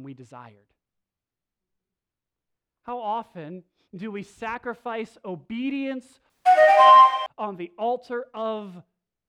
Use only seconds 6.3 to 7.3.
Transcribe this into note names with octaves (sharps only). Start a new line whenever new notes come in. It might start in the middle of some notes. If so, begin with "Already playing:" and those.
F#5
D#5
G5
C6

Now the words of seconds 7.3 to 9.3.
on the altar of